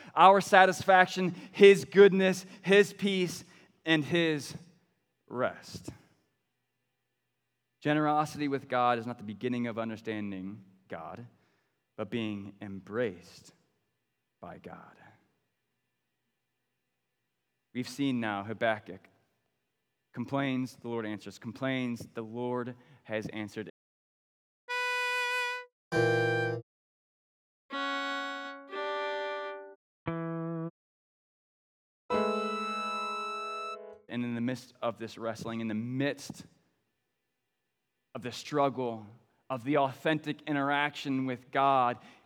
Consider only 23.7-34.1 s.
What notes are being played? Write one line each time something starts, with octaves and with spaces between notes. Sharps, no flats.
B4
A#2 E3 G5
C#4 F#5
D4 G4
E3
G#3 A3 B4 E6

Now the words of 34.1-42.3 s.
And in the midst of this wrestling, in the midst of the struggle, of the authentic interaction with God,